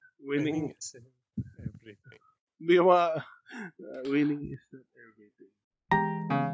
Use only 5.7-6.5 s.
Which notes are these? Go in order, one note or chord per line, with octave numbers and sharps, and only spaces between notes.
E3 G#3 G4 A#5
C#3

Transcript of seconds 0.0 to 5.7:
Winning, winning is everything. hindi yung mga, uh, winning is not everything.